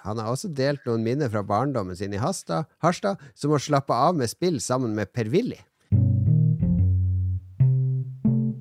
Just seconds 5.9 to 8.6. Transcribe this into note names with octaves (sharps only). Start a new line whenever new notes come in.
G2 B2 C#4
A#2 D#3
F#1 C2 F3
F#2
C3
C3 A3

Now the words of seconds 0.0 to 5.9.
Han har også delt noen minner fra barndommen sin i Harstad, Harstad som å slappe av med spill sammen med Per-Willy.